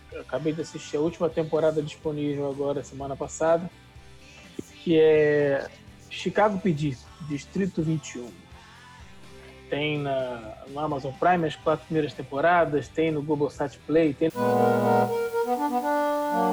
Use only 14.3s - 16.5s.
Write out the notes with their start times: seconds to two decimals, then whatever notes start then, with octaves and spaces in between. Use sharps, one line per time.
14.35 A#2 G#3 B3 B4
14.59 A#4
14.84 A#4
15.09 A#4
15.33 A#4
15.45 B3
15.58 D4
15.69 B3
15.82 D4
16.31 F#3 A#3